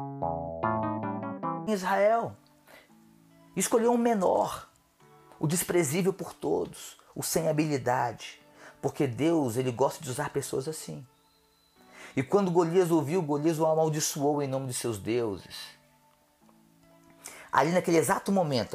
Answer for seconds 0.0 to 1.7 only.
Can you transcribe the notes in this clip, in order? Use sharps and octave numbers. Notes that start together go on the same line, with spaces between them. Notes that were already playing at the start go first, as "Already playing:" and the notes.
Already playing: C#3
E2
A2 F4
D#4
G3 D4
C#4
E3 C4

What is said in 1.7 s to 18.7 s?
em Israel. Escolheu um menor, o desprezível por todos, o sem habilidade, porque Deus ele gosta de usar pessoas assim. E quando Golias ouviu, Golias o amaldiçoou em nome de seus deuses. Ali naquele exato momento,